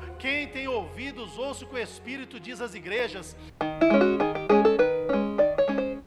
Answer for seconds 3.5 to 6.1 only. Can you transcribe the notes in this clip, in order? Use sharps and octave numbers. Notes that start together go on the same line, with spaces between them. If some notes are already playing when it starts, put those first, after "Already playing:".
D#3
E4
G#3 C#4
F#4
D#3 G#4
G4
G#3 C#4 G#4
A4
D#3 B4
G#3 C#4
D#3 D5
C#5
G#3 C#4
C5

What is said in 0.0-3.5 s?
quem tem ouvidos, ouça o que o Espírito diz às igrejas.